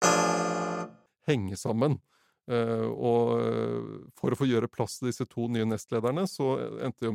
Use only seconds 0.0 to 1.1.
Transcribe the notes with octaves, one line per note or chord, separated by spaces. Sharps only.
A1 F3 D4 G#5